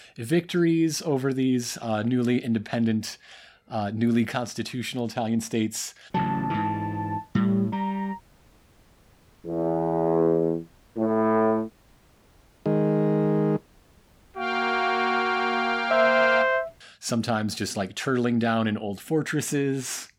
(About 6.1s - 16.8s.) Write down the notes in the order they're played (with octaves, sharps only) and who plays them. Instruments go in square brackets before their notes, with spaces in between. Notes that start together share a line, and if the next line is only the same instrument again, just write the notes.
[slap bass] A1 C#3 F#3 [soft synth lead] A5
[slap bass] G#2 E3
[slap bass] A2 [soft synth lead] G3
[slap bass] G3 [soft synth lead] A#5
[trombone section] E2
A2
[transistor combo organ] D#3 G#3
[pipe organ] A#3 F5 G5 [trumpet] F#4
[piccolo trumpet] C5 [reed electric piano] E5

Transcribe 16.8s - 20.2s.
sometimes just like turtling down in old fortresses.